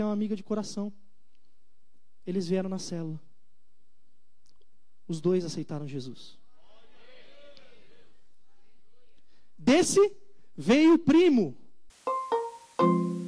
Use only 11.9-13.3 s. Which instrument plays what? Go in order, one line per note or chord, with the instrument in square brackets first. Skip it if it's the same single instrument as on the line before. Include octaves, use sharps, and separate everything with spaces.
[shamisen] C5
A#4
[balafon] F3 G#3 C4 F4 [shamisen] C5